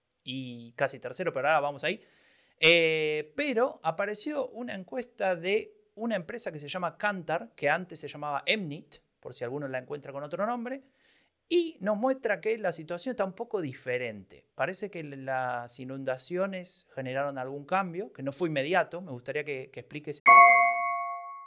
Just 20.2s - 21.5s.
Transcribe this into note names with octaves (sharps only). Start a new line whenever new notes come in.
F5 C#6 C7 C#7